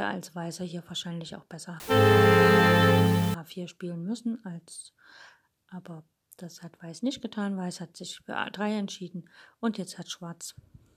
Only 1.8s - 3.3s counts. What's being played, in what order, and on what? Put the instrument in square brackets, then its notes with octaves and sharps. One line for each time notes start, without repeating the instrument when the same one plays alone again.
[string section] G#2 F3 [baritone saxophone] C4 [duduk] G#4 [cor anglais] A4